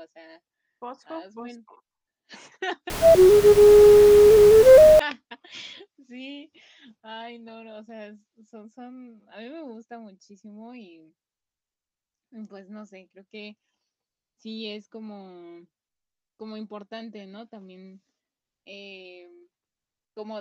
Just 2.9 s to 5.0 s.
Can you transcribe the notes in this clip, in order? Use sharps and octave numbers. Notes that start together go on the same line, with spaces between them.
E5
F#4
G#4
G#4
G#4
A4
G#4
A4
C5
D#5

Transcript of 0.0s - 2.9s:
o sea, muy- fosfo.